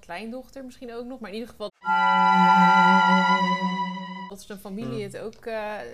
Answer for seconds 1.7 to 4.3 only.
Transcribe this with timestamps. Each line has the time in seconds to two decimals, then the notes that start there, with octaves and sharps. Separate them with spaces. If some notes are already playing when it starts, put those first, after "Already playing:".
1.85 F#3 G5 A5 B5 F6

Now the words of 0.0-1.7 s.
kleindochter misschien ook nog... maar in ieder geval